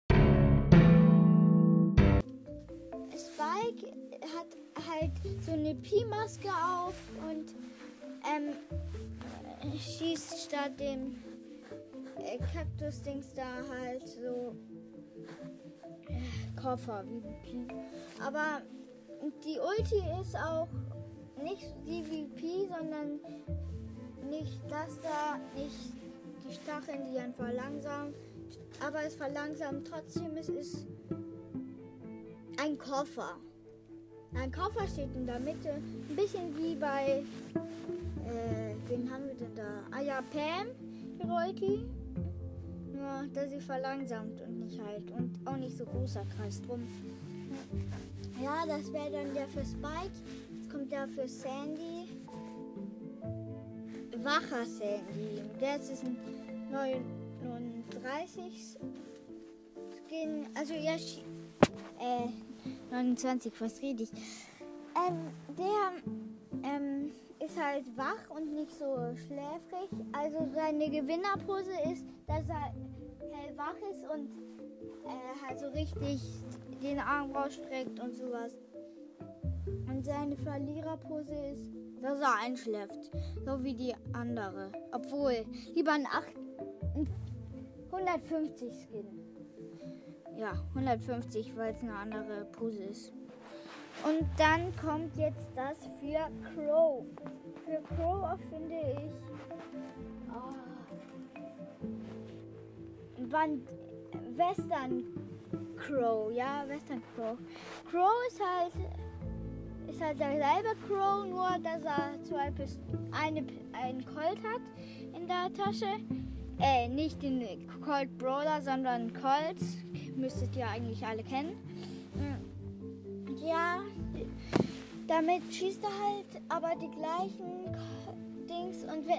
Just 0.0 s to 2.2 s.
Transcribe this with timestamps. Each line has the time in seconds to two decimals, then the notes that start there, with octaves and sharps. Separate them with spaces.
0.10 D1 C#2
0.72 E3 G3 A3
1.97 C2 G2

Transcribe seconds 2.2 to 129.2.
Spike hat halt so eine Pi-Maske auf und ähm, schießt statt dem äh, Kaktus-Dings da halt so Koffer, wie VP. Aber die Ulti ist auch nicht die VP, sondern nicht das da, nicht die Stacheln, die dann verlangsamen. Aber es verlangsamt trotzdem, es ist ein Koffer. Ein Koffer steht in der Mitte, ein bisschen wie bei, äh, wen haben wir denn da? Ah ja, Pam, die Ulti. Nur, dass sie verlangsamt und nicht halt. Und auch nicht so großer Kreis drum. Ja, das wäre dann der für Spike. Jetzt kommt der für Sandy. Wacher Sandy. Der ist ein 39 Skin. Also ja, äh, 29, was rede ich? Ähm, der ähm, ist halt wach und nicht so schläfrig. Also seine Gewinnerpose ist, dass er hellwach ist und äh, halt so richtig den Arm rausstreckt und sowas. Und seine Verliererpose ist, dass er einschläft. So wie die andere. Obwohl, lieber ein 8, 150 Skin. Ja, 150, weil es eine andere Pose ist. Und dann kommt jetzt das für Crow. Für Crow finde ich. Oh, Band Western Crow, ja, Western Crow. Crow ist halt ist halt derselbe Crow, nur dass er zwei Pist eine, einen Colt hat in der Tasche. Äh, nicht den Colt Brawler, sondern Colt. Müsstet ihr eigentlich alle kennen. Hm. Ja, damit schießt er halt aber die gleichen Dings. Und